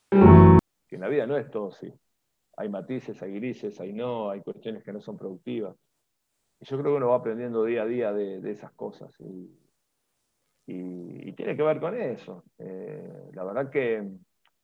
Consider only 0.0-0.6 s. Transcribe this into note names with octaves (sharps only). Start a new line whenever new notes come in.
G3
G1 F#2 E3 F#3 A3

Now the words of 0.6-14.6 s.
que en la vida no es todo sí. Hay matices, hay grises, hay no, hay cuestiones que no son productivas. Y yo creo que uno va aprendiendo día a día de, esas cosas. Y, y, tiene que ver con eso. Eh, la verdad que